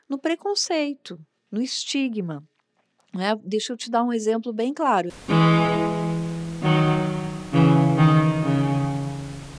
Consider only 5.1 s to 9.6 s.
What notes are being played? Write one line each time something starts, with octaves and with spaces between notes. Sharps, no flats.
E3 G#3
D#3 F#3
C#3 E3
D#3
C#3